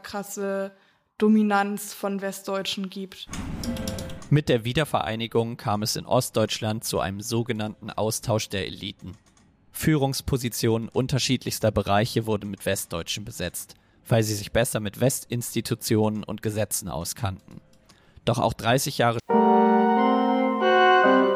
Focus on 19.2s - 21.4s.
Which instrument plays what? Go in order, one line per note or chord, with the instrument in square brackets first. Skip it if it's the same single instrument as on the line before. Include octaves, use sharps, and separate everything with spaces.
[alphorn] G3 [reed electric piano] A3 A#4 [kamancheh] F#5 A#5
[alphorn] C4 [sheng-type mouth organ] C6
[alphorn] F#4 [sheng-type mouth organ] C5 [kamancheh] F#6
[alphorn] G3 [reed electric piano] C4 D#5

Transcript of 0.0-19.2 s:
krasse Dominanz von Westdeutschen gibt. Mit der Wiedervereinigung kam es in Ostdeutschland zu einem sogenannten Austausch der Eliten. Führungspositionen unterschiedlichster Bereiche wurden mit Westdeutschen besetzt, weil sie sich besser mit Westinstitutionen und Gesetzen auskannten. Doch auch 30 Jahre